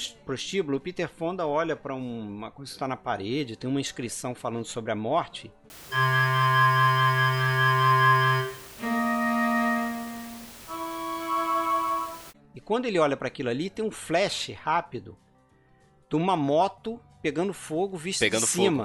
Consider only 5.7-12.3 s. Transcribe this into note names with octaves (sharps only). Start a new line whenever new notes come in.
C3 C6 G#6
A#3 D#5
E4 C#6